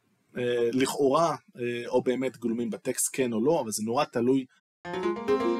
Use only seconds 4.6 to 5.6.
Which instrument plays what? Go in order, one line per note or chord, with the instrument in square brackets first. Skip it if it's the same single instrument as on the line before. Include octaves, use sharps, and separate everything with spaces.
[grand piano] F3
F#3
[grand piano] G#3 [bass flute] F4
[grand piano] A#3
[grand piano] C4 [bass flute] G#4
[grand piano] A#3
[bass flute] F4